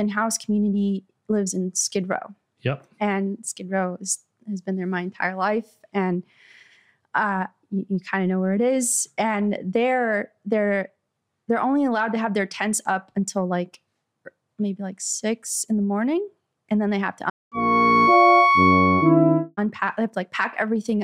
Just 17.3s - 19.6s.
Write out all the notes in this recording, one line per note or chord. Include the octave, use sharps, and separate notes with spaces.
A#1 A#3 C#6
F4 D5 F5
F#2
D#3 C#4 E4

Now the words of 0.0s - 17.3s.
in-house community lives in Skid Row, Yep. and Skid Row is, has been there my entire life, and uh, you, you kind of know where it is. And they're they're they're only allowed to have their tents up until like maybe like six in the morning, and then they have to